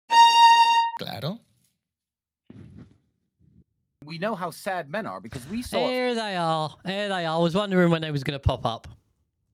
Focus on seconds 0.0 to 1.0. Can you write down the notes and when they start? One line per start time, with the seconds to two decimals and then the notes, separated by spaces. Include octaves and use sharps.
0.12 A#5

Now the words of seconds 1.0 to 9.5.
Claro. We know how sad men are because we saw. Here they are. Here they are. I was wondering when they was going to pop up.